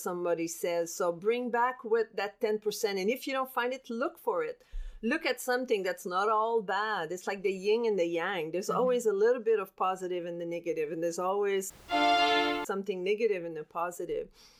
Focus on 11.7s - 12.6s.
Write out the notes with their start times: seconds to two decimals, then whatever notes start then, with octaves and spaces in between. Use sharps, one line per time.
11.90 D4 F4 A4 F5
12.19 D4 F4 A4